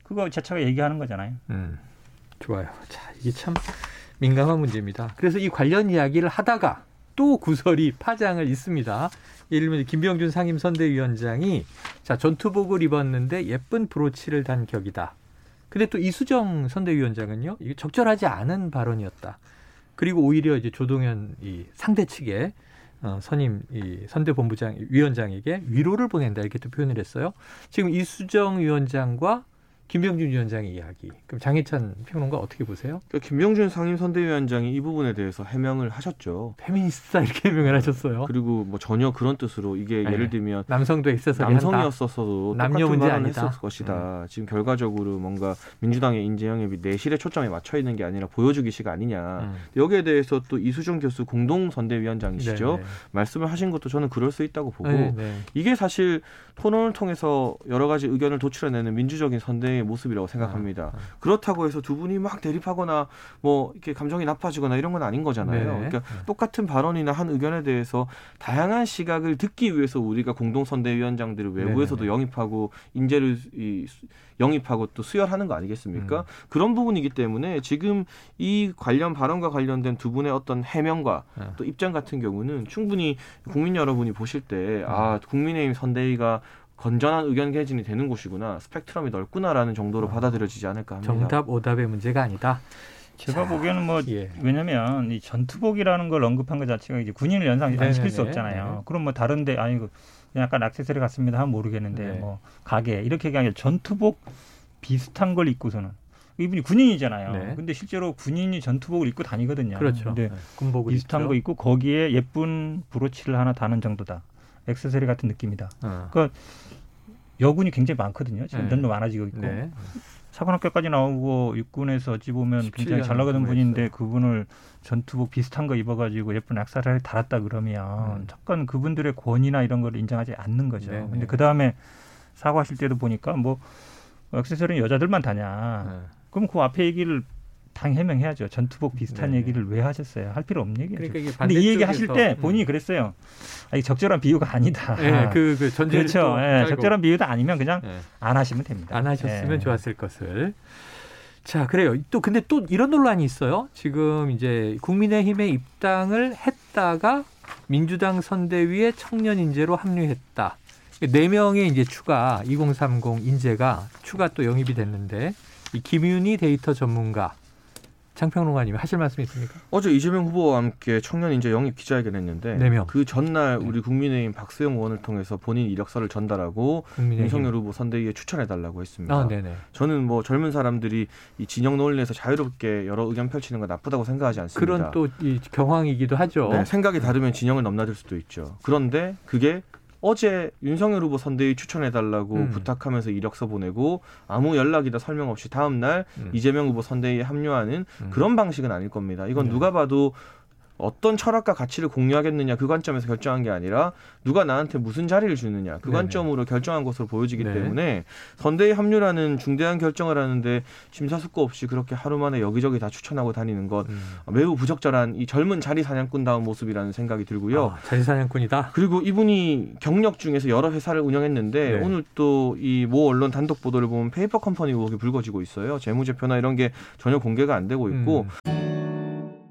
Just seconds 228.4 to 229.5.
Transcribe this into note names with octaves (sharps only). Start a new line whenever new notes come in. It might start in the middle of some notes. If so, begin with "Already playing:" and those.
D#3 F#3 A3 D4 F#4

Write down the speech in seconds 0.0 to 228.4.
그거 자체가 얘기하는 거잖아요. 음. 좋아요. 자 이게 참 민감한 문제입니다. 그래서 이 관련 이야기를 하다가 또 구설이 파장을 있습니다. 예를 들면 김병준 상임선대위원장이 자 전투복을 입었는데 예쁜 브로치를 단 격이다. 근데 또 이수정 선대위원장은요 이게 적절하지 않은 발언이었다. 그리고 오히려 이제 조동현 이 상대 측에 어, 선임 이 선대본부장 위원장에게 위로를 보낸다 이렇게 또 표현을 했어요. 지금 이수정 위원장과 김병준 위원장의 이야기. 그럼 장혜찬 평론가 어떻게 보세요? 그러니까 김병준 상임선대위원장이 이 부분에 대해서 해명을 하셨죠. 페미니스트다 이렇게 해명을 하셨어요. 그리고 뭐 전혀 그런 뜻으로 이게 네. 예를 들면 남성도 있어서 남성이었어도 남녀 문제 아니다. 했을 것이다. 음. 지금 결과적으로 뭔가 민주당의 인재 영입이 내실에 초점에 맞춰 있는 게 아니라 보여주기식 아니냐. 음. 여기에 대해서 또 이수정 교수 공동 선대위원장이시죠. 네네. 네. 말씀을 하신 것도 저는 그럴 수 있다고 보고 네네. 네. 이게 사실 토론을 통해서 여러 가지 의견을 도출해내는 민주적인 선대의 정상적인 모습이라고 생각합니다. 아, 아. 그렇다고 해서 두 분이 막 대립하거나 뭐 이렇게 감정이 나빠지거나 이런 건 아닌 거잖아요. 네. 그러니까 네. 똑같은 발언이나 한 의견에 대해서 다양한 시각을 듣기 위해서 우리가 공동 선대위원장들을 외부에서도 네. 영입하고 인재를 이, 영입하고 또 수혈하는 거 아니겠습니까? 음. 그런 부분이기 때문에 지금 이 관련 발언과 관련된 두 분의 어떤 해명과 네. 또 입장 같은 경우는 충분히 국민 여러분이 보실 때 아, 국민의힘 선대위가 건전한 의견 개진이 되는 곳이구나 스펙트럼이 넓구나라는 정도로 어. 받아들여지지 않을까 합니다. 정답 오답의 문제가 아니다. 제가 자, 보기에는 뭐 예. 왜냐면 이 전투복이라는 걸 언급한 것 자체가 이제 군인을 연상 안 시킬 수 없잖아요. 네네. 그럼 뭐 다른데 아니 그 약간 액세서리 같습니다 하면 모르겠는데 네. 뭐 가게 이렇게 얘기하는 전투복 비슷한 걸 입고서는 이분이 군인이잖아요. 네. 근데 실제로 군인이 전투복을 입고 다니거든요. 그렇죠. 근데 네. 군복을 비슷한 입죠. 거 입고 거기에 예쁜 브로치를 하나 다는 정도다. 액세서리 같은 느낌이다. 어. 그러니까 여군이 굉장히 많거든요. 지금 네. 점점 많아지고 있고. 네. 사관학교까지 나오고 육군에서 어찌 보면 굉장히 잘 나가던 분인데 그분을 전투복 비슷한 거 입어가지고 예쁜 악사를 달았다 그러면 음. 잠깐 그분들의 권위나 이런 걸 인정하지 않는 거죠. 네네. 근데 그 다음에 사과하실 때도 보니까 뭐 액세서리는 여자들만 다냐. 네. 그럼 그 앞에 얘기를 당 해명해야죠. 전투복 비슷한 네 얘기를 왜 하셨어요? 할 필요 없는 얘기죠. 그러니까 근데 이 얘기 하실 때 본인이 음. 그랬어요. 아, 이 적절한 비유가 아니다. 네, 그, 그 전제 그렇죠. 네, 적절한 비유도 아니면 그냥 네. 안 하시면 됩니다. 안 하셨으면 네. 좋았을 것을. 자, 그래요. 또 근데 또 이런 논란이 있어요. 지금 이제 국민의힘에 입당을 했다가 민주당 선대위에 청년 인재로 합류했다. 네 명의 이제 추가 2030 인재가 추가 또 영입이 됐는데 이 김윤희 데이터 전문가 장평론가님 하실 말씀 있습니까? 어제 이재명 후보와 함께 청년 인재 영입 기자회견 했는데 4명. 그 전날 우리 국민의힘 박수영 의원을 통해서 본인 이력서를 전달하고 윤석열 후보 선대위에 추천해 달라고 했습니다. 아, 저는 뭐 젊은 사람들이 이 진영 논리에서 자유롭게 여러 의견 펼치는 건 나쁘다고 생각하지 않습니다. 그런 또 이 경황이기도 하죠. 네, 생각이 다르면 진영을 넘나들 수도 있죠. 그런데 그게 어제 윤석열 후보 선대위 추천해달라고 음. 부탁하면서 이력서 보내고 아무 연락이다 설명 없이 다음 날 음. 이재명 후보 선대위에 합류하는 음. 그런 방식은 아닐 겁니다. 이건 네. 누가 봐도 어떤 철학과 가치를 공유하겠느냐 그 관점에서 결정한 게 아니라 누가 나한테 무슨 자리를 주느냐 그 네네. 관점으로 결정한 것으로 보여지기 네. 때문에 선대위 합류라는 중대한 결정을 하는데 심사숙고 없이 그렇게 하루 만에 여기저기 다 추천하고 다니는 것 음. 매우 부적절한 이 젊은 자리 사냥꾼다운 모습이라는 생각이 들고요. 아, 자리 사냥꾼이다. 그리고 이분이 경력 중에서 여러 회사를 운영했는데 네. 오늘 또 이 모 언론 단독 보도를 보면 페이퍼 컴퍼니 의혹이 불거지고 있어요. 재무제표나 이런 게 전혀 공개가 안 되고 있고 음.